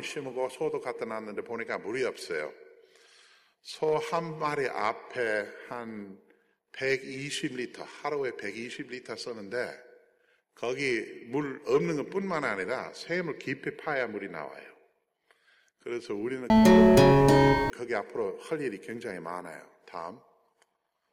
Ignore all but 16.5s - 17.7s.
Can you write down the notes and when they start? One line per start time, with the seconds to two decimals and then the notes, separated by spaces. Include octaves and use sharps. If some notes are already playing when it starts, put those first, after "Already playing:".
Already playing: A3
16.65 F#3
16.97 C#3
17.28 D#4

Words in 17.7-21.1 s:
거기 앞으로 할 일이 굉장히 많아요. 다음.